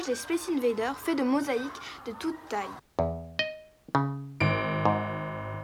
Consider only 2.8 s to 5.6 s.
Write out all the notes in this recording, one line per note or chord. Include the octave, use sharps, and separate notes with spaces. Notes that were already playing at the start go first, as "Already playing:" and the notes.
E2
D#5
C#3
G#1 D7
G#2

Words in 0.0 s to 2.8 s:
des Space Invaders faits de mosaïques de toute taille.